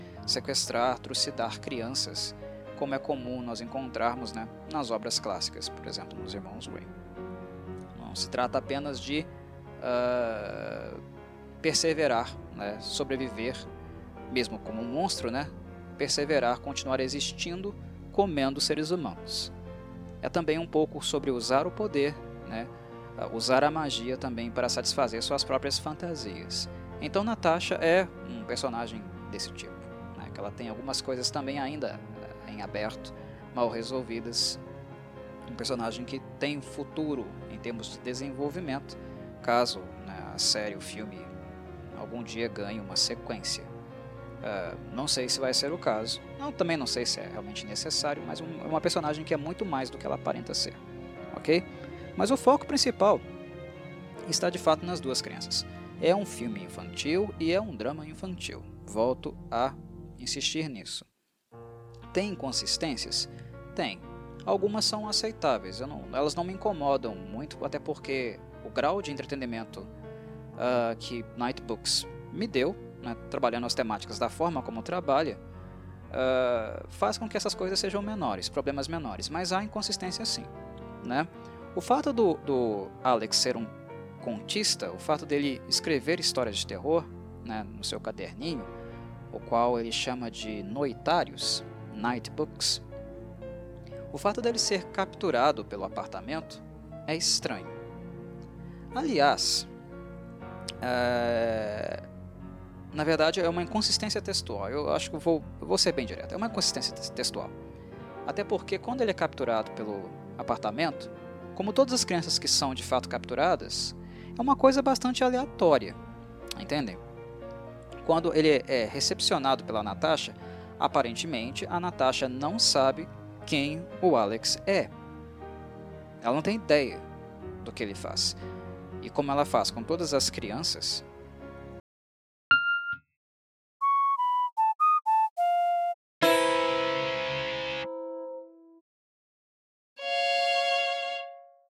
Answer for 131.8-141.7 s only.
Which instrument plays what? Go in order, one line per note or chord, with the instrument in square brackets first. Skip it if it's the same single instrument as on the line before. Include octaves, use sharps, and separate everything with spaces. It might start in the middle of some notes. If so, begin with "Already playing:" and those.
[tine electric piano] F6
[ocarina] C#6
B5
A5
D#6
A5
F5
[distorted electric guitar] G#3 C#4 [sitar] E4 [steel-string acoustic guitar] B4 [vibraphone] C5 A#5
[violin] C#5 F5